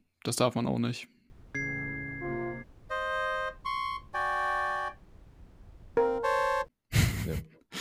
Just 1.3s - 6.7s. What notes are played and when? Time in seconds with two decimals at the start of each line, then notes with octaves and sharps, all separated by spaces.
1.55 C#2 A2 C#3 E3 G#6 C7
2.21 A#1 C3 A#3 F4
2.90 C5 D#5
3.65 C6 C#6
4.14 F#4 D5 G5 G#5
5.97 C4 A#4
6.23 C5 C#5 A5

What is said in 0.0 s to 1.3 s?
das darf man auch nicht.